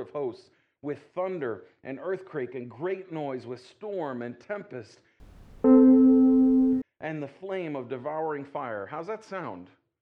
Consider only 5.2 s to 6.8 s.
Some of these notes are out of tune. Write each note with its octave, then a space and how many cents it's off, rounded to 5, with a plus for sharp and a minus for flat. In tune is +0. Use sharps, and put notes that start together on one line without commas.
C4 -10 A4 +0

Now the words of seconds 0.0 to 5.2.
of hosts with thunder and earthquake and great noise, with storm and tempest